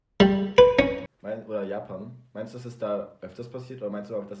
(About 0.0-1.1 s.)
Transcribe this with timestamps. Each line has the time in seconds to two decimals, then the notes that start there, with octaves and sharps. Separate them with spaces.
0.20 G3
0.58 B4
0.79 C#4